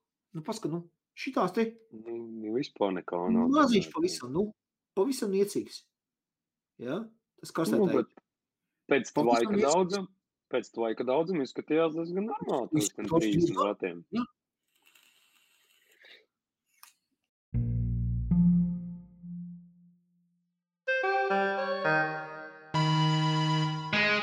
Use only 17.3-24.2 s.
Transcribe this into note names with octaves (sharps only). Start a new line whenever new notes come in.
A#1
F3
C5
G4
G3
C#5
D#3
D#3 B5
G#3